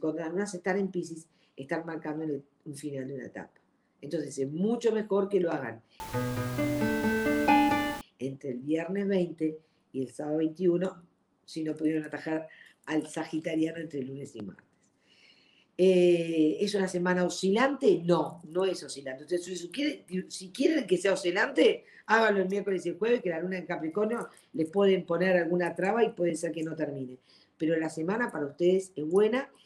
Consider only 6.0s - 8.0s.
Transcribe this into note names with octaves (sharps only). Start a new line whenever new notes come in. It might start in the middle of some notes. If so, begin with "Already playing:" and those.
Already playing: A5
B2
B2
D4
A3
A3
D4
D4 G#5
D4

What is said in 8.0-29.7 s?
entre el viernes 20 y el sábado 21, si no pudieron atajar al sagitariano entre el lunes y martes. Eh, ¿Es una semana oscilante? No, no es oscilante. Entonces, si quieren, que sea oscilante, háganlo el miércoles y el jueves, que la luna en Capricornio les pueden poner alguna traba y puede ser que no termine. Pero la semana para ustedes es buena